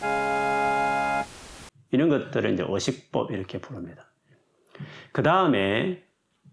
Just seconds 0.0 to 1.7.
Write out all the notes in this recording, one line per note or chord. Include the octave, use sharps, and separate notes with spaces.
C#3 G#3 F5 G#5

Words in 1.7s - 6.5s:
이런 것들을 이제 어식법 이렇게 부릅니다. 그 다음에